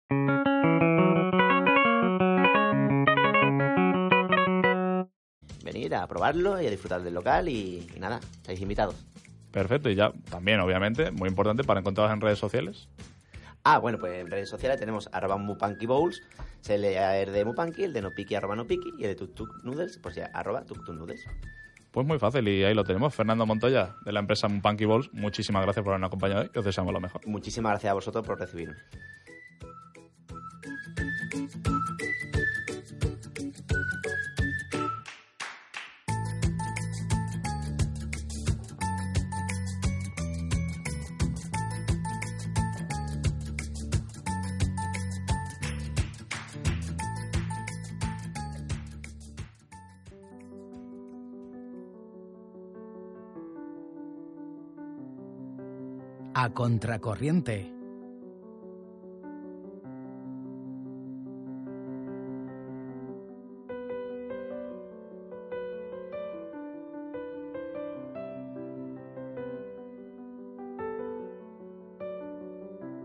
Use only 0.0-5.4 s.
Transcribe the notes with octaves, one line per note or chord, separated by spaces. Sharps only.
C#3
C#4
C#4
E3
E3
F#3
F#3
F#3
B4
C#4 C#5
C#4 B4
C#5
A#3
F#3
F#3
C#4
B4
G#3 C#5
C#3
C#3
C#3 D#5
B4
G#3 C#5
C#5
C#3 B4
C#4
F#3
F#3
F#3 B4
F#3 D#5
C#5
F#3
F#3 B4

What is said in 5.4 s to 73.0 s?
venir a probarlo y a disfrutar del local y, y nada, estáis invitados. Perfecto, y ya también, obviamente, muy importante para encontraros en redes sociales. Ah, bueno, pues en redes sociales tenemos arroba Mupanqui Bowls, se lee el de Mupanqui, el de Nopiki arroba Nopiki y el de Tuk Noodles, pues ya arroba Tuk Noodles. Pues muy fácil, y ahí lo tenemos. Fernando Montoya, de la empresa Punky Balls, muchísimas gracias por habernos acompañado y os deseamos lo mejor. Muchísimas gracias a vosotros por recibirme. A contracorriente.